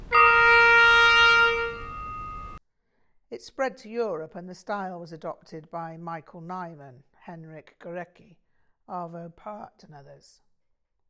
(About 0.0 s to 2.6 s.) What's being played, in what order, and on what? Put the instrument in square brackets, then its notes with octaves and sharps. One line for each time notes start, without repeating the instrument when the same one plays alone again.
[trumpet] A#4 [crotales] D6 D#6 C7